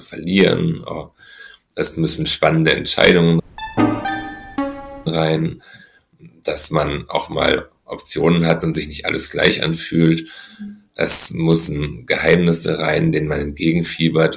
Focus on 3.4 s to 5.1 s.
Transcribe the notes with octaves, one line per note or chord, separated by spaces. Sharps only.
A5
A2 F#3 G#3 B3 D4 D#4
G5 A6
C#4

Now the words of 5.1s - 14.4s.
rein, dass man auch mal Optionen hat und sich nicht alles gleich anfühlt. Es müssen Geheimnisse rein, denen man entgegenfiebert